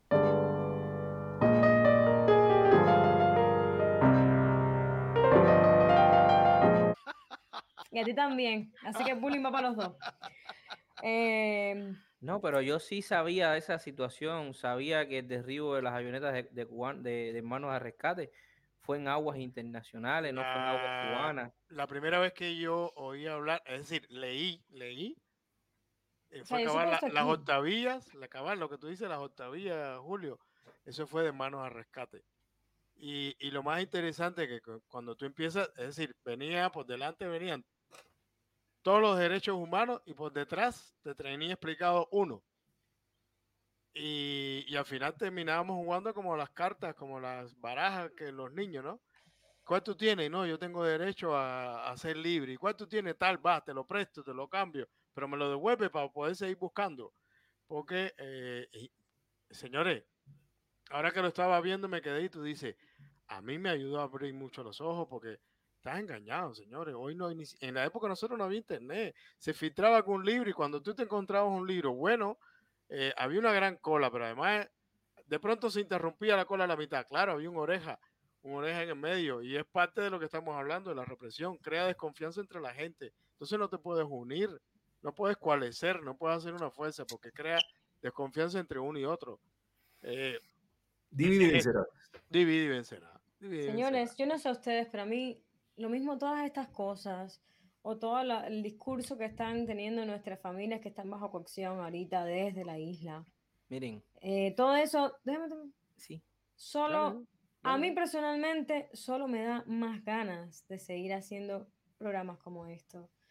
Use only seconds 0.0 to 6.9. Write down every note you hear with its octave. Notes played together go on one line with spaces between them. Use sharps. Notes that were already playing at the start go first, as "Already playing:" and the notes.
G1 G2 D3 G#3 D5
A#1 A#2 G#3 D#5
D#5
D5
A#4
G#4
G4
G4
G2 D3 F3 G#3 G#4
F5
F5
F5
A#4
D#5
C2 C3 G3
A#4
C5
G1 G2 F3 D5
D#5
D#5
D#5
F5
G5
F5
G5
F5
A#1 A#2 F3 G#3 D#5